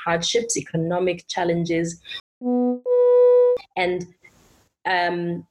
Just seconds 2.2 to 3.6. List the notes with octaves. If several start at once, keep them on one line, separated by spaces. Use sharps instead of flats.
B3
B4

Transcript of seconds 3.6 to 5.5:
and um,